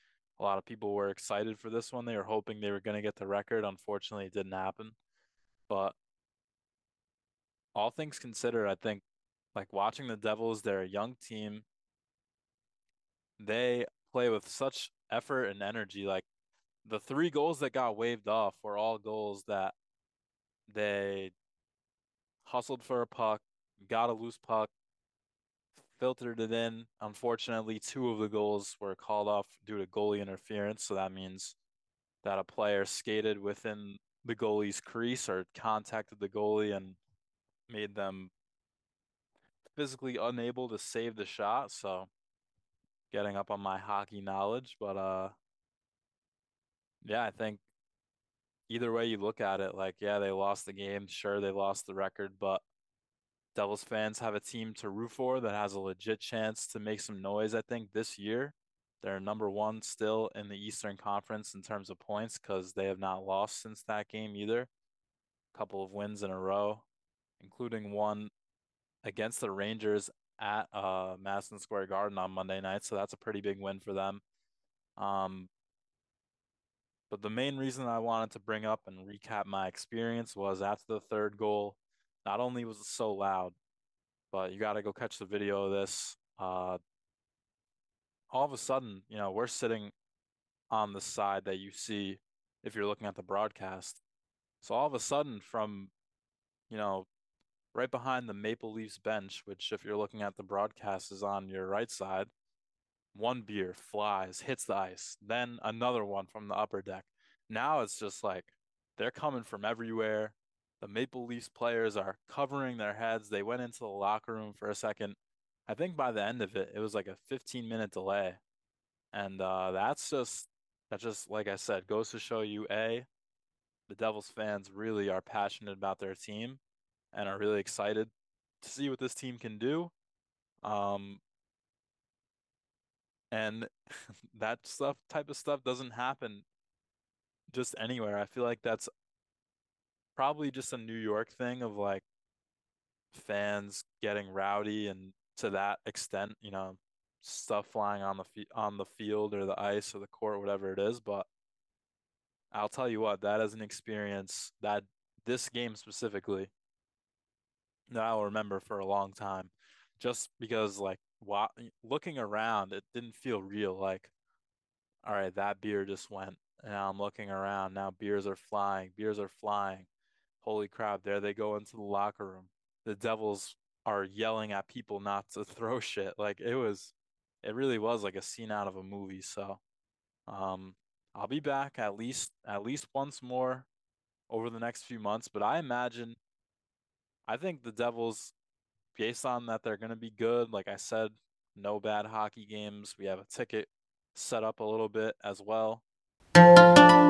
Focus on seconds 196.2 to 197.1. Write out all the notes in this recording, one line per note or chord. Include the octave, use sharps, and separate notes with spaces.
F3
F4
D4
B5